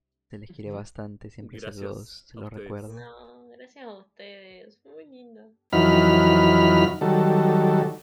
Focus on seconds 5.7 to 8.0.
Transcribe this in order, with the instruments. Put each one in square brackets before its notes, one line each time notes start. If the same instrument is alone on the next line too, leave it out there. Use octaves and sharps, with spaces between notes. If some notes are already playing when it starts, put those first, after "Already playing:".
[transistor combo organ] F2 E3 F#3 D#4 B5 F6
D#3 F#3 G3 A4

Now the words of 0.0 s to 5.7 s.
Se les quiere bastante, siempre se Gracias los, se los recuerdo. No, gracias a ustedes. Fue muy lindo.